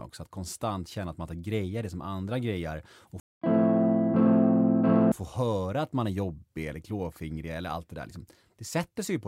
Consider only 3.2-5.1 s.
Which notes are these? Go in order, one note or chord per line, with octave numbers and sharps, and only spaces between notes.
A2 F3 A3 C4 E4
A2 F3 A3 C4 E4
A2 F3 A3 C4 E4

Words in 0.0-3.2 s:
också. Att konstant känna att man inte grejer det som andra grejer och